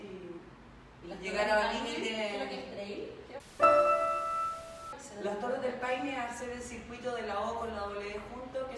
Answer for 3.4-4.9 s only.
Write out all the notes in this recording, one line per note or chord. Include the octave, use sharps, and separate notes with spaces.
D5 E5 E6